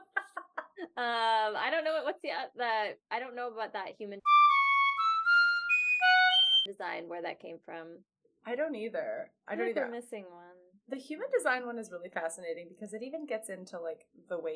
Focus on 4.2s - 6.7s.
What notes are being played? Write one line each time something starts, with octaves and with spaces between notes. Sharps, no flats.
D6
C#6
E6
F6
D#7
F#5
G7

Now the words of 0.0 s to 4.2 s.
Yeah. um, I don't know what, what's the uh, the I don't know about that human